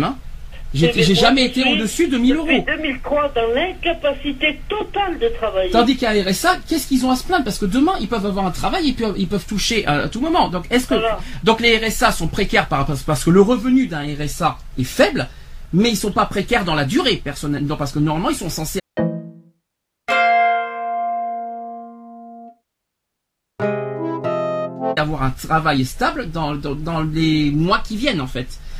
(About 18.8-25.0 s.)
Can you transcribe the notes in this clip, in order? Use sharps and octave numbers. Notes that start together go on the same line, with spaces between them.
E3 F3 A3 E4 C5 D#5
A#3 C5 F5
C3 G#3 D#5
E4
F3 D#5 E5
A3 C4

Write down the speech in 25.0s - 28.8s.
avoir un travail stable dans, dans, dans les mois qui viennent en fait.